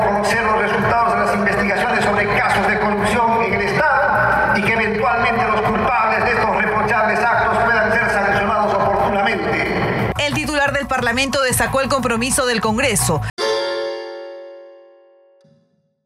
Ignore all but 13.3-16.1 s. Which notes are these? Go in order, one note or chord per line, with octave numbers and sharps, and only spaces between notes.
F4 G4 A4 A#4 C#5 G5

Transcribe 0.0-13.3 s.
conocer los resultados de las investigaciones sobre casos de corrupción en el Estado y que eventualmente los culpables de estos reprochables actos puedan ser sancionados oportunamente El titular del Parlamento destacó el compromiso del Congreso